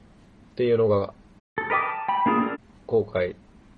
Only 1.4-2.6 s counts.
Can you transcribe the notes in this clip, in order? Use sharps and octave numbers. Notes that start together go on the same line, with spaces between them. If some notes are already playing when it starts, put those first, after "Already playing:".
A4
A#4 B4 D#5 G5 D6
A5
G5 B5
A#3 D4 F4 G#4
D4 A4 A#4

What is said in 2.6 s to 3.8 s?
後悔